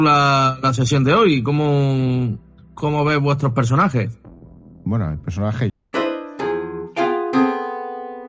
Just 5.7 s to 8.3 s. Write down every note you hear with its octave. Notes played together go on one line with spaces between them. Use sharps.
D4 E4 B4 C5 D#5 E5
E2 F3 G#4
B3 F4 G#4 F5 G5
B3 C4 G#4 A4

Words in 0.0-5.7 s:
la, la sesión de hoy? ¿Cómo, ¿Cómo ves vuestros personajes? Bueno, el personaje